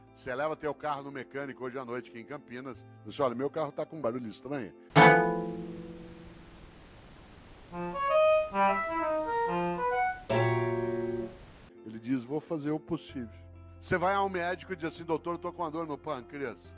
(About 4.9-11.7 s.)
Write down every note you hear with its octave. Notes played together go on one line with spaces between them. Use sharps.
E3 F3 A3 B3
F3
C#5
D#5
G3
E5
E4
D#4
A#4
F3
B4
F#5
A#2 F#3 G4 C#5 E5 A#5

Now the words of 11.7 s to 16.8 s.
Ele diz: Vou fazer o possível. Você vai ao médico e diz assim: Doutor, estou com uma dor no pâncreas.